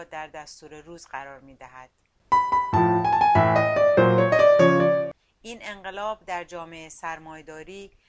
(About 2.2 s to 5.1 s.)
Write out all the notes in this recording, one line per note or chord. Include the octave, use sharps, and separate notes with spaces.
B5
B5
A2 F3 A5
G#5
A5
G#5
A2 E3 E5
D#5
D5
A#2 F#3 C5
C#5
D#5
D5
C#3 F3 C#5
D5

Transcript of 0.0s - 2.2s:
در دستور روز قرار می دهد.